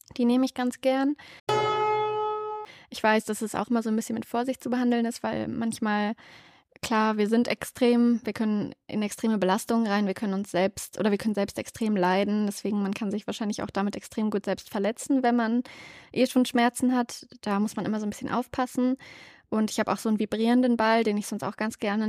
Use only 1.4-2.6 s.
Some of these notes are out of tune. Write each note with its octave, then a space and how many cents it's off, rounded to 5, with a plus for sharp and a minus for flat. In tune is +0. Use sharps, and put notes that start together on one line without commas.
G#4 +45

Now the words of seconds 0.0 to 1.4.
Die nehme ich ganz gern.